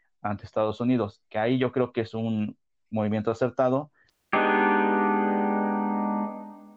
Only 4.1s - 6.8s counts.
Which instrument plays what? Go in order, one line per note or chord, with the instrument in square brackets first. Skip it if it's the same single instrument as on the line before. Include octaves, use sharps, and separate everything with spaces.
[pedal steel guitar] G#3 B3 D4 D#4 G4